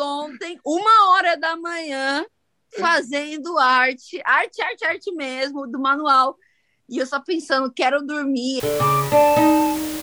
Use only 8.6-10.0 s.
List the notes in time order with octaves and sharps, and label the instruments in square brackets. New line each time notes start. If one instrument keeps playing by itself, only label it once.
[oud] D3
[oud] C#3 [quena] D6
[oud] D4 [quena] A5
[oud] D#4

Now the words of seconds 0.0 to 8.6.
ontem, uma hora da manhã, fazendo arte, arte, arte, arte mesmo, do manual. E eu só pensando, quero dormir.